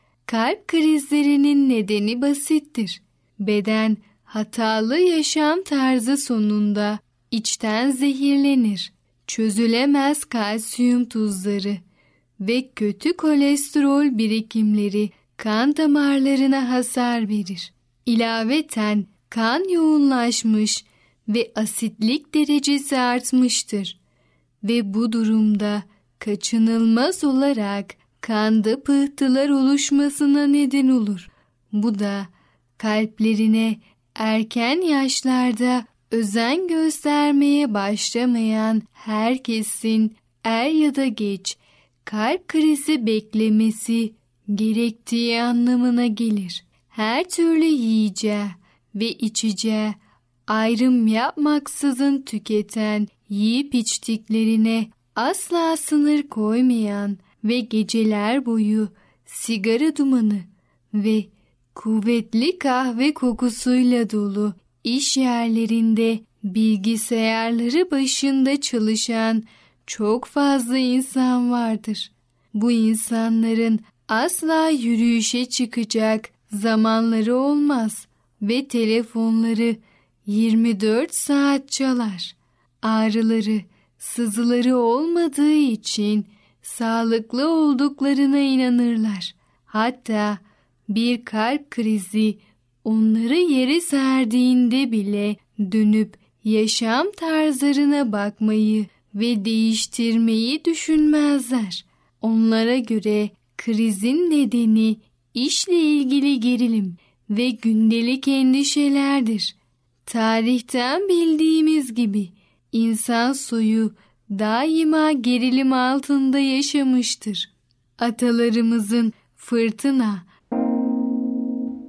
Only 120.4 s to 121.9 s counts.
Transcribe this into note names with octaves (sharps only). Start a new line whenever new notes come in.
A#3 C4 D#4